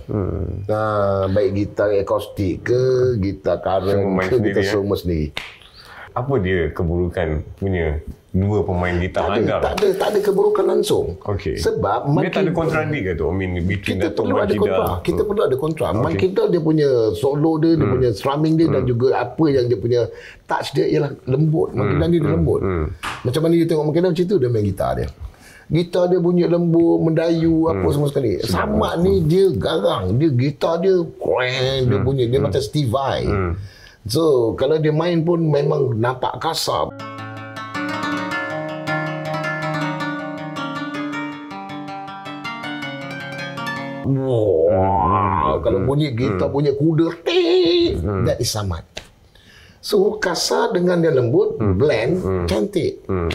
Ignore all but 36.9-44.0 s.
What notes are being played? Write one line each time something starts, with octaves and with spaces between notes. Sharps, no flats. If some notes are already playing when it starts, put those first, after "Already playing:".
Already playing: A2 C#4
A3
A2
A2
A3
F#3 D4
A3 D#4
D4
F#3
D#4
F#3 F4
D#3
F#3
D#3 F4
F#3
D#3
E4
D#3 F4
D#3 E4
D4
F#3 D#4
A#3 D4
D#3
D#3
A#3 C#4
A#3 D4
D3 G#4
D3 A#4
D3
G3
D3
G3
G3
D3 E5
A#3 F5
D3 F#5
C#3 F#5
F3
G5
C#3
G5
F3 G#5
A#3
A5
C#3